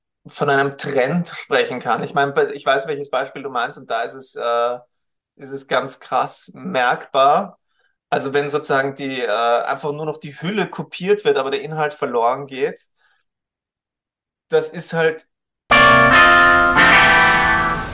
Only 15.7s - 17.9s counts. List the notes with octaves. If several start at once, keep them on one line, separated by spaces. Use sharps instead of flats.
C3 A#3 C#5 D5
C4 F4 D#5
D3 F3 A3 C4
E3 A3 B3 G4